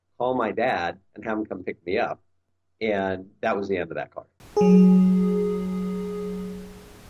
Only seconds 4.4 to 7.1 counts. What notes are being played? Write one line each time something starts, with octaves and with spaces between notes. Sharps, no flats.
F#3 G#4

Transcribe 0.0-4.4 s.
call my dad, and have him come pick me up. And that was the end of that car.